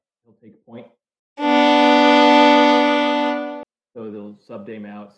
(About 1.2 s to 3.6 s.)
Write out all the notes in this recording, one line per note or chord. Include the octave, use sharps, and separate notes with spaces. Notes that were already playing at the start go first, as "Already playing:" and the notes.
B3 D4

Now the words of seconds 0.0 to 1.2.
he'll take point.